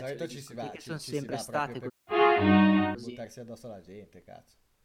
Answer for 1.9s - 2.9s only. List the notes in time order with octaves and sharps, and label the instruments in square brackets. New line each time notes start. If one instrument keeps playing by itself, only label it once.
[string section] F4 F#4 G#4
G2 D#4 F#4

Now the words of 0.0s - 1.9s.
cioè, solito le ci si va, ci, sono ci si sempre va proprio state per